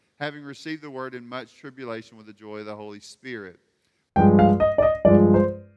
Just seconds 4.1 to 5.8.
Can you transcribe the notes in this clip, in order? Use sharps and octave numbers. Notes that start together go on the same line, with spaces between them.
G2 F3 G#3 G5
F5
D#5
D5
D#5
G2 F3 G#3 D5
C5